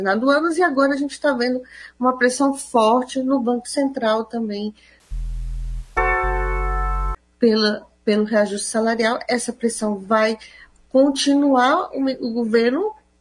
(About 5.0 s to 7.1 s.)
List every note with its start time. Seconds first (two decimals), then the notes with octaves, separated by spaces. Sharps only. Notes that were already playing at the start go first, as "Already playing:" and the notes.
5.11 E1
5.97 F1 F#4 A4 C5
6.23 F#1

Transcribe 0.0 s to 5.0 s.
na aduanas, e agora a gente está vendo uma pressão forte no Banco Central também